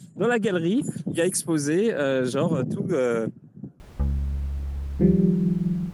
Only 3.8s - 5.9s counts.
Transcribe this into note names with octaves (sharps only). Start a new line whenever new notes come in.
C#2
D#3 F3 G3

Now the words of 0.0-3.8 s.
dans la galerie il a exposé euh, genre tout euh,